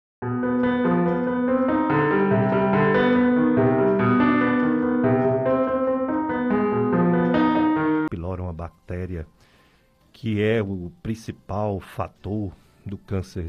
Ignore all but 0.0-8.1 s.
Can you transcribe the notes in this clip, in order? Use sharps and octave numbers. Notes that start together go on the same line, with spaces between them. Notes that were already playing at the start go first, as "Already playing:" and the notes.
B2
B3
B3
F3
B3
B3
C4
D#4
D3
G3
C3
G3
D3
B3
B3
D#3
C3
G3
B2
D4
B3
D#3
B3
C3
C3
C4
C4
C4
D#4
B3
G#3
B2
F3
B3
D#4
D#4
D#3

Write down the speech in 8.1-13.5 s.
pylori, uma bactéria que é o principal fator do câncer